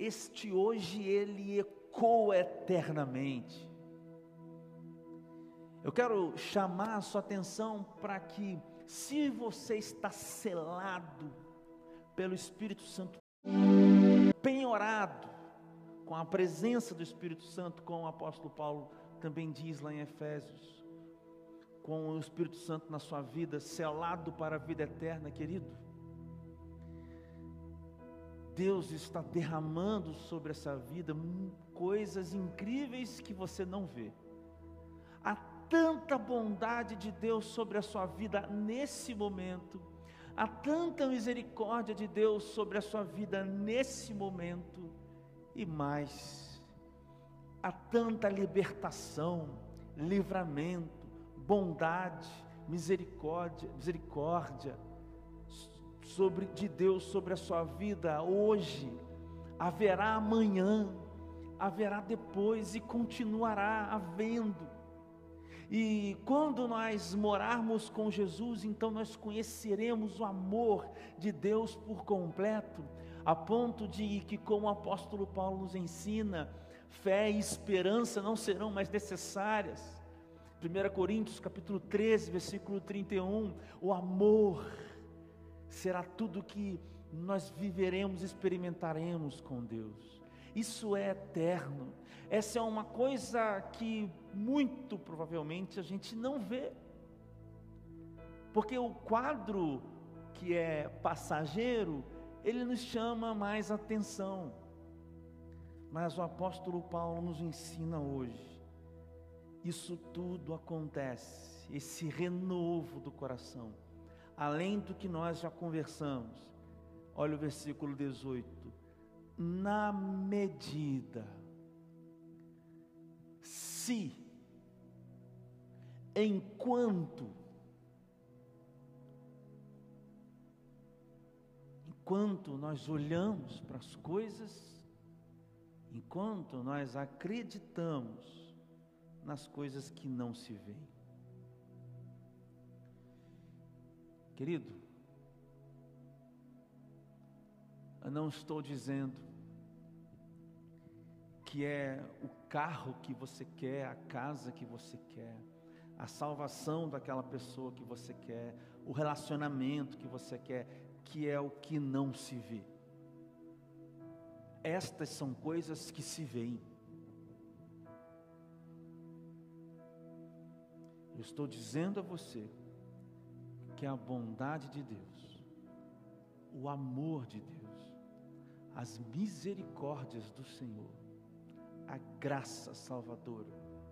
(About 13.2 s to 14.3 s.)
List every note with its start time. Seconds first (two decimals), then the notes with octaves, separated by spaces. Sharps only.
13.43 G3 B3 D4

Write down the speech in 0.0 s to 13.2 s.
este hoje ele ecoa eternamente. Eu quero chamar a sua atenção para que, se você está selado pelo Espírito Santo,